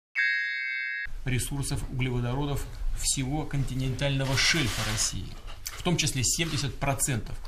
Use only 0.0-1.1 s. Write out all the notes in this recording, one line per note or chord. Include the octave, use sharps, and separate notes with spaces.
G6 G#6 A#6 C7 C#7 E7